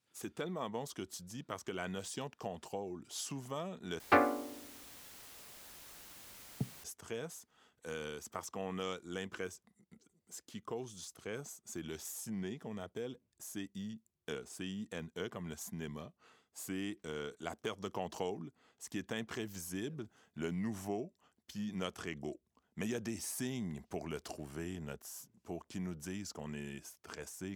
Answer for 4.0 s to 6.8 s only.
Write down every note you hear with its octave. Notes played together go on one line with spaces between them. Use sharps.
B3 C#4 D4 F4 G4 A4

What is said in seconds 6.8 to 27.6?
stress, euh, c'est parce qu'on a l'impression. Ce qui cause du stress, c'est le ciné qu'on appelle C-I, euh, C-I-N-E, comme le cinéma. C'est euh, la perte de contrôle, ce qui est imprévisible, le nouveau, puis notre ego. Mais il y a des signes pour le trouver, notre, pour qu'ils nous disent qu'on est stressé.